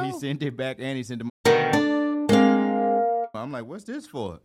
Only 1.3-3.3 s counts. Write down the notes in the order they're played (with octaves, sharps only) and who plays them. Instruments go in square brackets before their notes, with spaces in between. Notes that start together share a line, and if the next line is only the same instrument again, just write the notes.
[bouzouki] B2 D3 D#3 [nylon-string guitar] A#4
[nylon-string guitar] D4 [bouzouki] D5
[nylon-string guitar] G#3 C4 [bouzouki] A#3 F5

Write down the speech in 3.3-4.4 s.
I'm like, what's this for?